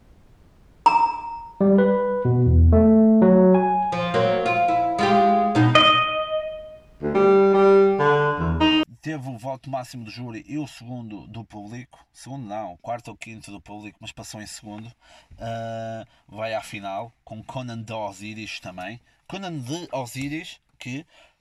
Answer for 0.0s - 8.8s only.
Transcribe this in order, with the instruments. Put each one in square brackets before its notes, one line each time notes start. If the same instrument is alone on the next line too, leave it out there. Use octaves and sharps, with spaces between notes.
[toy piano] A#5
[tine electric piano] G3
B4
B2
E2
A3
F#3
G#5
[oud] F3
F#3 A#3 C4
F4
E4
G#3 F4 G4
B2 D#4
[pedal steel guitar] D#5
[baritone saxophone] D2
G3
G3
D3
E2
D#4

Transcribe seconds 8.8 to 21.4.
teve o voto máximo do júri e o segundo do público, segundo não, quarto ou quinto do público, mas passou em segundo, uh, vai à final, com Conan de Osiris também, Conan de Osiris, que